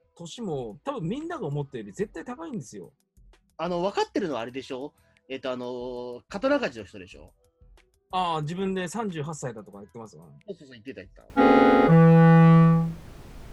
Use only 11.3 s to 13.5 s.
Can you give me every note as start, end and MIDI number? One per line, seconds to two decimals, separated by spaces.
11.37 11.86 38
11.37 11.86 58
11.37 11.86 60
11.37 11.86 61
11.37 11.86 68
11.37 11.86 71
11.89 12.93 52